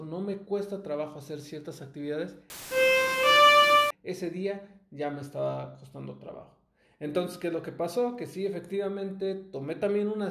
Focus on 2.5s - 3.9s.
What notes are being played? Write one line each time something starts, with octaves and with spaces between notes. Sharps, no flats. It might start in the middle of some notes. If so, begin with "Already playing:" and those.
C5
D5